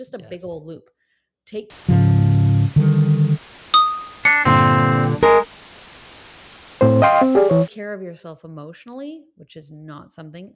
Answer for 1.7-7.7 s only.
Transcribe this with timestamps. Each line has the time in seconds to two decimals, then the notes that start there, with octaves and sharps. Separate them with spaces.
1.89 G#2 C#3 F3
2.76 D3 D#3 G3
3.74 D#6
4.25 D4 C#7
4.45 G2 A#2 D3 C4
5.23 G#3 A#4
6.81 A2 C4 C5
7.02 D#5 F5 G5 C6
7.22 C4
7.35 G4 G#4 D5
7.50 E3 C#5